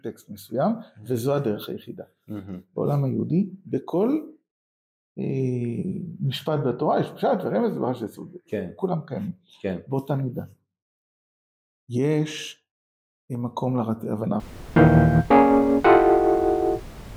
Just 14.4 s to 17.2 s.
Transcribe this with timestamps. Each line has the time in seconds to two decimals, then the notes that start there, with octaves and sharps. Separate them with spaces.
14.76 D#2 A#2 D#3 E3 F5 G6
15.30 A#3 C#4 G#4 D5
15.84 E4 F4 G4 A4 D#5 F#5